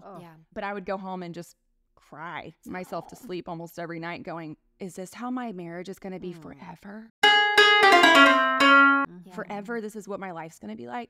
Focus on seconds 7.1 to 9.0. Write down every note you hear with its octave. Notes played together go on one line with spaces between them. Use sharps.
G#4
G#4
G4
F4
E4
C#4
C4
C#4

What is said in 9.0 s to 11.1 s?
Mm-hmm. Forever, this is what my life's going to be like.